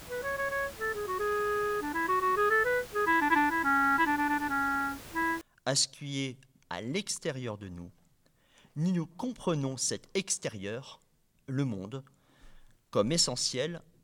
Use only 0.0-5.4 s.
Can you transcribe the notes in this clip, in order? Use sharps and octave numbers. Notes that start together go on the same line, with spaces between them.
B4
C#5
C#5
C#5
A4
G#4
F#4
G#4
D4
E4
F#4
F#4
G#4
A4
B4
G#4
E4
D4
E4
D4
E4
C#4
E4
D4
D4
D4
D4
C#4
E4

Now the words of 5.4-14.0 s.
à ce qui est à l'extérieur de nous, ni nous comprenons cet extérieur, le monde, comme essentiel